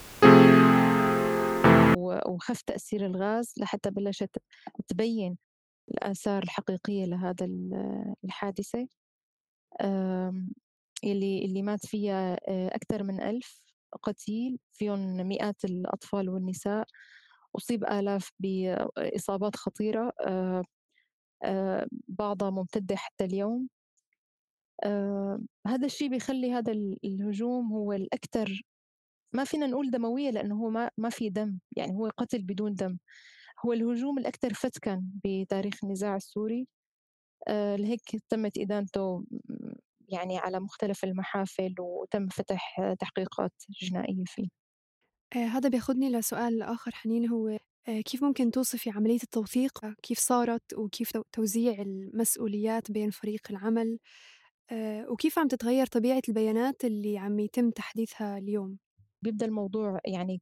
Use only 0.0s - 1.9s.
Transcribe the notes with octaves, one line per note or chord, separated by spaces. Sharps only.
C3 F3 A3 C4 G#4
F2 C3 E3 A3